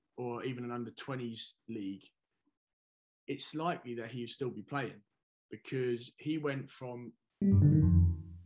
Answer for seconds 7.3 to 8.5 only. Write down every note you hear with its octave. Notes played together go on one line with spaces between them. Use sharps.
G3
G2
D3
D#3
F2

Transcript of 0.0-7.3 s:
or even an under 20s league, it's likely that he would still be playing because he went from